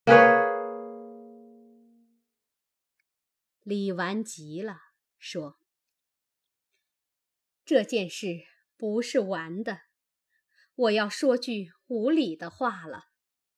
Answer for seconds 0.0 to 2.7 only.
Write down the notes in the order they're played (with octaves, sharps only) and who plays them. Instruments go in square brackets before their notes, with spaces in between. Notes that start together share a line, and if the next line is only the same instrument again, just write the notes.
[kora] A#3 G#4 B4 C#5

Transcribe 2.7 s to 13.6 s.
李纨急了，说：“这件事不是玩的，我要说句无理的话了。”